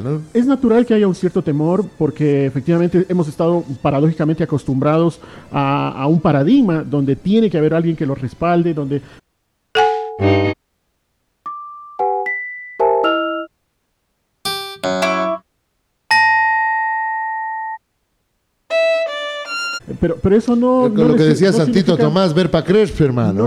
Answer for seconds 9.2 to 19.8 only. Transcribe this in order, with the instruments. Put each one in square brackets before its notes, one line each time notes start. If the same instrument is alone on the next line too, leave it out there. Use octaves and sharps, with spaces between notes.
[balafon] A4 F#5 G#5
[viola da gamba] G2 D#4
[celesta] D6
G4 B4 F#5 G#5
B6
G4 A#4 C5 E5 G#5 A5
E4 D#5 E6 F6 F7
[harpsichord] G4
F#2
[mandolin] E4 C#6 D6
[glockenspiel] A5 A#6
[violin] E5
D5
F6